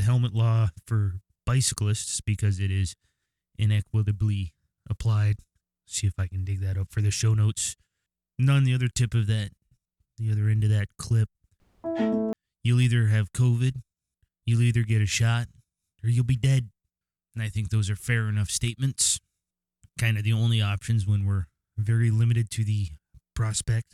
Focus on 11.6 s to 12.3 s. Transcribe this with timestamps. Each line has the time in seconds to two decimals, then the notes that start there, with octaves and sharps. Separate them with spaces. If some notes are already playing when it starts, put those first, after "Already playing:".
11.84 E4
11.99 A3
12.12 A3